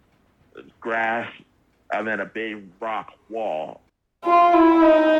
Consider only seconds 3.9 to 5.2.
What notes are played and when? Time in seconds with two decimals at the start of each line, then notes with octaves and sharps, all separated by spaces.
4.25 F4
4.53 E4
4.82 D#4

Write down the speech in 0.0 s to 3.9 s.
grass, and then a big rock wall.